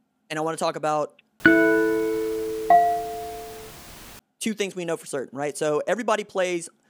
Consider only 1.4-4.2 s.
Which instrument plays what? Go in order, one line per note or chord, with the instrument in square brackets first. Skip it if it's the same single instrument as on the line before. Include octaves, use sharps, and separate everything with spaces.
[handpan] E4 [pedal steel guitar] A4 F#6
[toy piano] F5